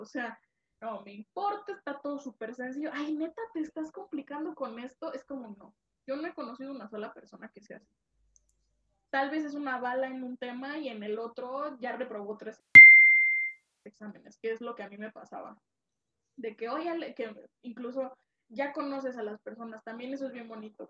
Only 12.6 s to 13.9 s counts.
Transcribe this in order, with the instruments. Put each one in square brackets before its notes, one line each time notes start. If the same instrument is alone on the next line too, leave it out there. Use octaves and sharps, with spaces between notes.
[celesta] C7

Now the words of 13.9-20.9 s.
exámenes, que es lo que a mí me pasaba. De que, oye, que incluso ya conoces a las personas, también eso es bien bonito.